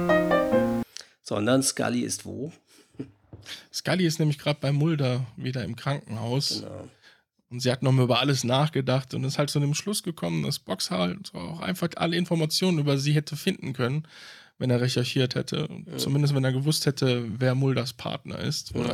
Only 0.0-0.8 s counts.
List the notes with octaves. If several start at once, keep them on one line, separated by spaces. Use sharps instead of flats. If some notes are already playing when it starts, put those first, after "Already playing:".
Already playing: F3
D#4 D#5
C4 D5
A#2 C5